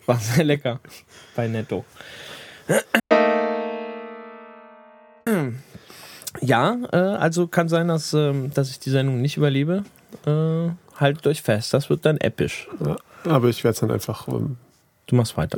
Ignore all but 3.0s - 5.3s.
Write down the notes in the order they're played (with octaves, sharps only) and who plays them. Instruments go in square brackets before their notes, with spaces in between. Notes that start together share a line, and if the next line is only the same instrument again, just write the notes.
[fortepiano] A3 A#3 D#4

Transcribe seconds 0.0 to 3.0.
War sehr lecker bei Netto.